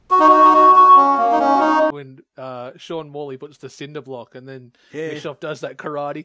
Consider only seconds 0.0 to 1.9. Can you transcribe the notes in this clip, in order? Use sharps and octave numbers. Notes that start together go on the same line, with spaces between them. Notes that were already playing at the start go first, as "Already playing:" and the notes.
F#4
D#4
F#4
D#4
F#4
F#4
C#4
A#3
D#4
C#4
F#4
D#4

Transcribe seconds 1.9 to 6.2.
when uh, Sean Morley puts the cinder block, and then Yeah. Bischoff does that karate